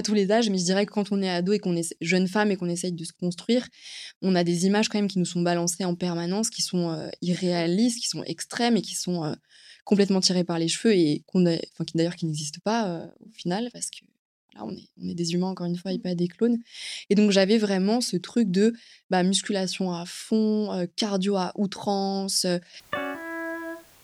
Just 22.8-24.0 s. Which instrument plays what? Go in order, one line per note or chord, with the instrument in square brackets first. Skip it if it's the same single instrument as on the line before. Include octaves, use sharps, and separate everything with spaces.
[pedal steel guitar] C#4 F#4 D5
E4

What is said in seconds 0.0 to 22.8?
tous les âges, mais je dirais que quand on est ado et qu'on est jeune femme et qu'on essaye de se construire, on a des images quand même qui nous sont balancées en permanence, qui sont irréalistes, qui sont extrêmes et qui sont complètement tirées par les cheveux et qu'on a, enfin qui d'ailleurs qui n'existent pas euh, au final parce que là on est on est des humains encore une fois et pas des clones. Et donc j'avais vraiment ce truc de bah, musculation à fond, euh, cardio à outrance,